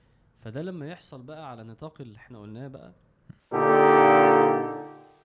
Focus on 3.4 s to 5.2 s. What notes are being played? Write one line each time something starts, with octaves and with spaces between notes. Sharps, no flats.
A#2 D3 D#4 G4 A4